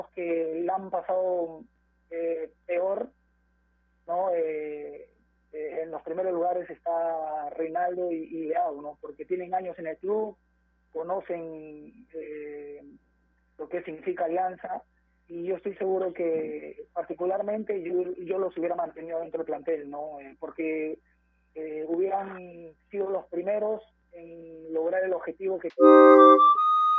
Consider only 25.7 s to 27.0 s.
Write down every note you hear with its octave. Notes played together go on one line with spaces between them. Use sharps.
D#4 G4 C5 D#6
D6
D6
D#6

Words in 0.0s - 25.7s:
los que la han pasado eh, peor, ¿no? Eh, eh, en los primeros lugares está Reinaldo y, y Leao, ¿no? Porque tienen años en el club, conocen eh, lo que significa alianza y yo estoy seguro que particularmente yo, yo los hubiera mantenido dentro del plantel, ¿no? Eh, porque hubieran sido los primeros en lograr el objetivo que